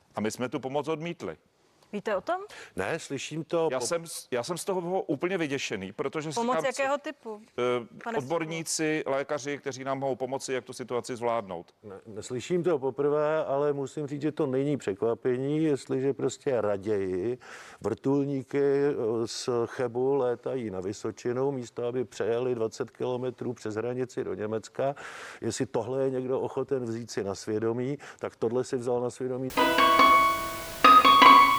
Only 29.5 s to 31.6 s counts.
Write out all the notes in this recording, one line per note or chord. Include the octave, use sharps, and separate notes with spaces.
E4 B4 D#5 B5
C#6
C#6
D#6
C#6
B5
C#6